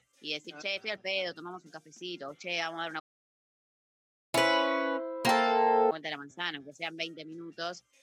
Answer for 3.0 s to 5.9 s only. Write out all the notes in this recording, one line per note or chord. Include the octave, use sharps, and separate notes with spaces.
C#4 E4 B4 C5
A#3 A4 C5 G5 A5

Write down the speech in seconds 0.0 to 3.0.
y decir, che, estoy al pedo, tomamos un cafecito, o che, vamos a dar una